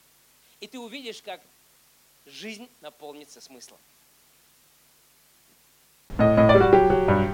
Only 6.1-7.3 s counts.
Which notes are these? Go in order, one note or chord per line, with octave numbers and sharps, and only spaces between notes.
A2 D#5
A2 D#5
D5
G3
F#4
F#3 G4
F#3
G2